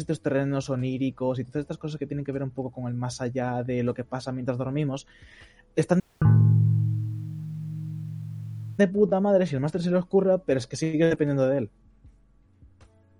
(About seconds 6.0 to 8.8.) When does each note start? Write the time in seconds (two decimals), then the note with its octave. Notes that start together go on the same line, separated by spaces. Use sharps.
6.22 A2 D#3